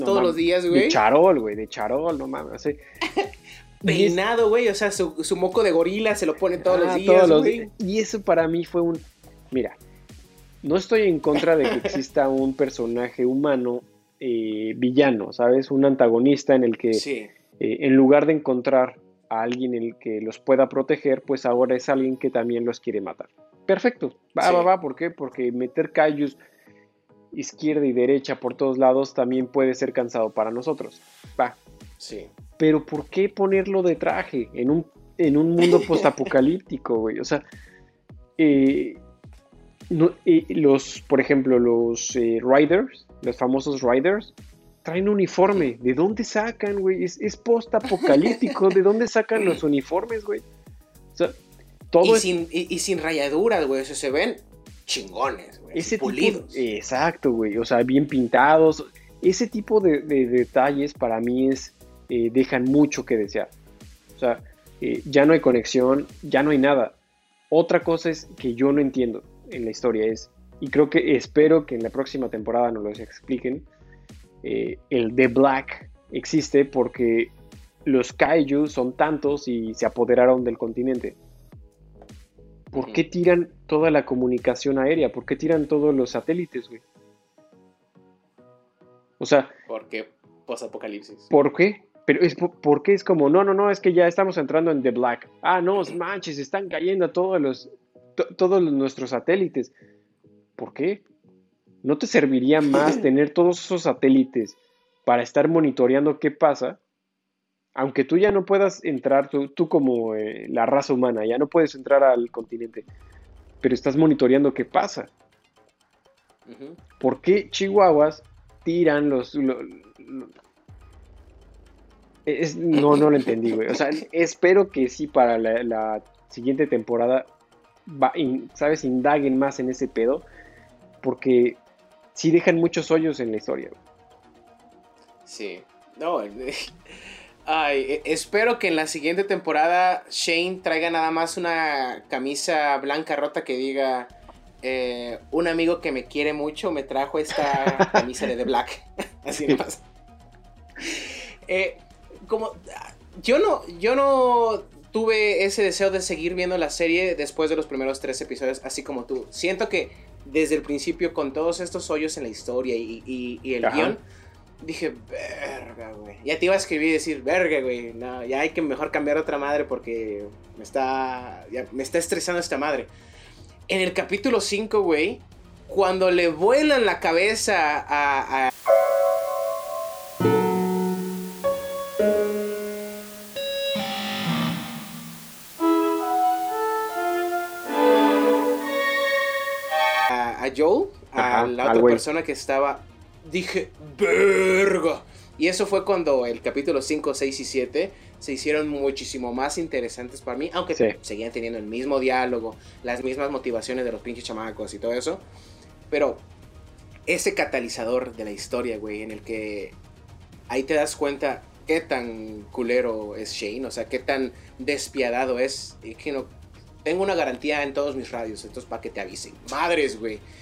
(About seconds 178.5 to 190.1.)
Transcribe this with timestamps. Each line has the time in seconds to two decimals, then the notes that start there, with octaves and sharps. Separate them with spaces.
178.66 C#5 D5 E5 F#5 C6 C#6
180.20 F#3 A4
181.44 C#5
181.99 G#3
183.36 C#5
183.76 G#3 G5
184.26 E3 A#3
185.60 E4 G#4
186.00 F#5
186.49 A4
186.92 F4 F5
187.67 A3 B3 D4 G#4 B4
188.65 C#5 C#6 A#6
189.71 D#5 G5 A5 C#6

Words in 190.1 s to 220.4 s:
a, a Joel, a Ajá, la otra persona que estaba, dije, verga. Y eso fue cuando el capítulo 5, 6 y 7 se hicieron muchísimo más interesantes para mí, aunque Sí. seguían teniendo el mismo diálogo, las mismas motivaciones de los pinches chamacos y todo eso. Pero ese catalizador de la historia, güey, en el que ahí te das cuenta qué tan culero es Shane, o sea, qué tan despiadado es. Y que no, tengo una garantía en todos mis radios, entonces para que te avisen. Madres, güey.